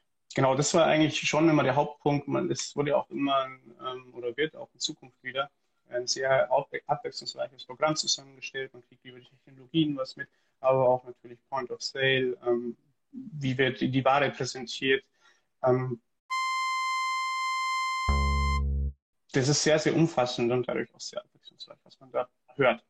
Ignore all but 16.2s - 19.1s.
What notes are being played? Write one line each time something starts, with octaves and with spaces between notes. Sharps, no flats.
C6
C#2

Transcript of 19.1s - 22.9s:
das ist sehr, sehr umfassend und dadurch auch sehr abwechslungsreich, was man da hört.